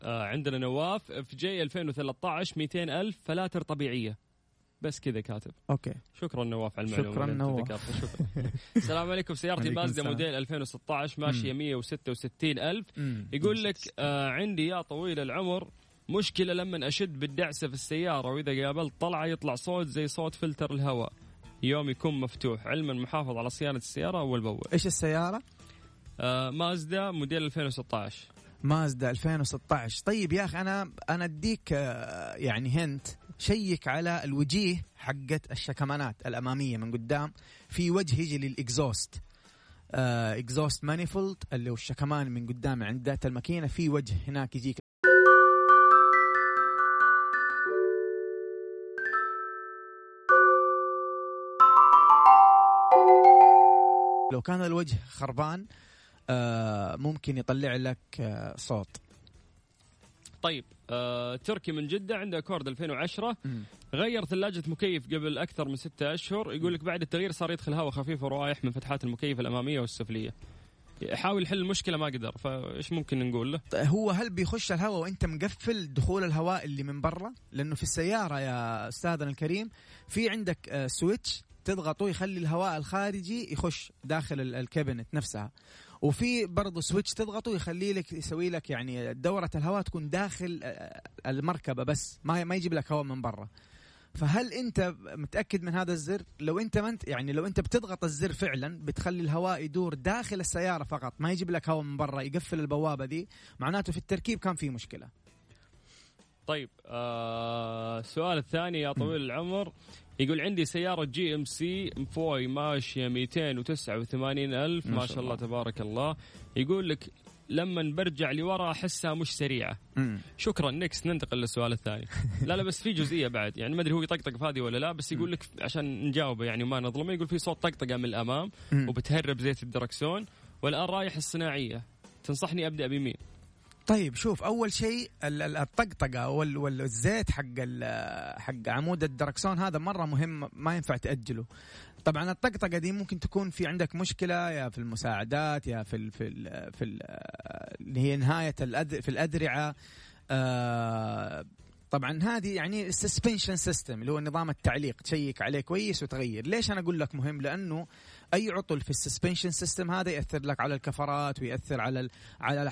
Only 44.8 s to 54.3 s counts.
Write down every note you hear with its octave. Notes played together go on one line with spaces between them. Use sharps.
F#4 C5 F#6 A6
D6 F#6
D6 F#6
E6 G6
G6 B6
F#6 A6
E6 G6
D6 F#6
D6 F#6
F#6 A6
F#6 A6
F#4 A4 D5
G6
A6
E6 G6
F#4 C5 D6 F#6
C6 E6
B5 D6
B5 D6
A5 C6
G5 B5
F#4 C5 F#5 A5
F#5
G5
F#5 A5